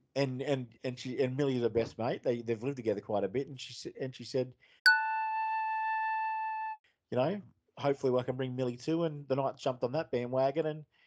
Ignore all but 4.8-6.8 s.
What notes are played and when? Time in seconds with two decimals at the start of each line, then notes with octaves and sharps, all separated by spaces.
4.86 A5 F#6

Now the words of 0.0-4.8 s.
And and and she and Millie's her best mate. They they've lived together quite a bit, and she said and she said,